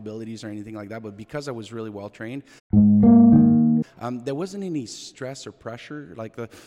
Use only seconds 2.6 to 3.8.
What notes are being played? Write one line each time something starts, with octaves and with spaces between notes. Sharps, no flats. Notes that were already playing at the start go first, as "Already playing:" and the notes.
G#2
A#3
D#3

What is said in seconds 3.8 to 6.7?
um, there wasn't any stress or pressure. Like the,